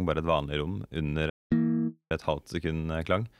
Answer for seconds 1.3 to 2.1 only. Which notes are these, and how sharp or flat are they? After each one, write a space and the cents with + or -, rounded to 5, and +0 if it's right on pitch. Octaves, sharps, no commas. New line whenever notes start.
E3 -20 A#3 +0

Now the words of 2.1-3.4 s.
et halvt sekund eh, klang,